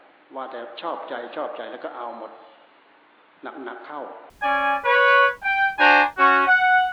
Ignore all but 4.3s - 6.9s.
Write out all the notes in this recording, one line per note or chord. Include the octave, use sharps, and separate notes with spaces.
C#4 D5 G#5
B4 C#5
G5
D4 F#4 C5 G#5 A#5
C#4 F#4
F#5